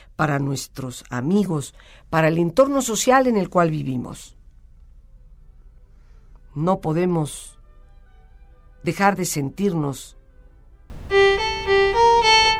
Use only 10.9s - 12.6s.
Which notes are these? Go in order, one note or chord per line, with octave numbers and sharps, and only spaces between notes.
G4
A4
G4
A#4
A4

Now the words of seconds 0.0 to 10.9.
para nuestros amigos, para el entorno social en el cual vivimos. No podemos dejar de sentirnos